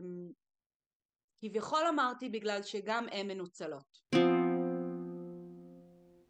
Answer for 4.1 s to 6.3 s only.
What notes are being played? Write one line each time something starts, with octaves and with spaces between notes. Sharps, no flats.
F3 B3 C4